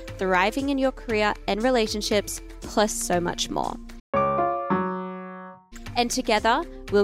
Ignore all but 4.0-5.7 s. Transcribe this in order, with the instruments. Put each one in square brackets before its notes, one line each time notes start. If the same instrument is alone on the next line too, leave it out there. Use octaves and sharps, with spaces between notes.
[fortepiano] C#2 [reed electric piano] C#5 D6
[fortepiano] F4
F#3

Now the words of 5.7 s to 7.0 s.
And together, we'll